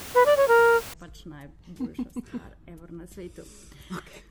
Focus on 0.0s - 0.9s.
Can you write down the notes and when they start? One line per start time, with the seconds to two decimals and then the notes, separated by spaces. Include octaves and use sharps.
0.15 B4
0.26 D5
0.37 C#5
0.48 A#4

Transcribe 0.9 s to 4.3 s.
pač najboljša stvar ever na svetu. Okay.